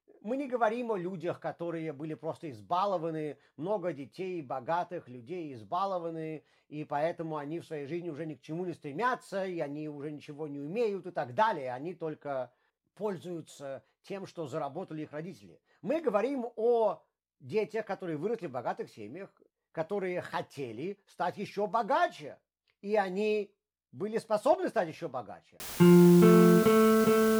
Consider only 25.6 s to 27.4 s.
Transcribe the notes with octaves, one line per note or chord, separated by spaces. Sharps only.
F3
A3
A3
A3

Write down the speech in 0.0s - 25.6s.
Мы не говорим о людях, которые были просто избалованы, много детей, богатых людей избалованы, и поэтому они в своей жизни уже ни к чему не стремятся, и они уже ничего не умеют и так далее. Они только пользуются тем, что заработали их родители. Мы говорим о детях, которые выросли в богатых семьях, которые хотели стать еще богаче. И они были способны стать еще богаче.